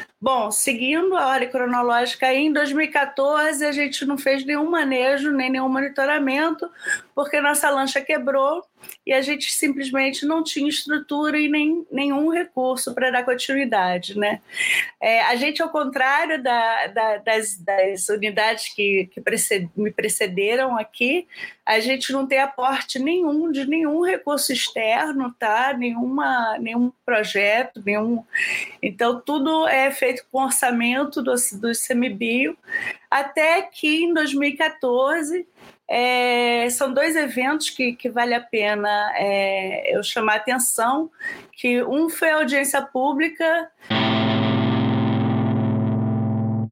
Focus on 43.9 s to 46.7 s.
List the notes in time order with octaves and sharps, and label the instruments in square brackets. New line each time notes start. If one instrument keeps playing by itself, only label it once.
[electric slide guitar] A2 C3